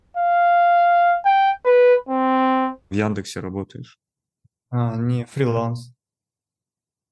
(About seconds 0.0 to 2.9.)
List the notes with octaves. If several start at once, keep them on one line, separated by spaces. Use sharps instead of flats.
F5
G5
B4
C4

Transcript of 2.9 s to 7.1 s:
в Яндексе работаешь. А, не, фриланс.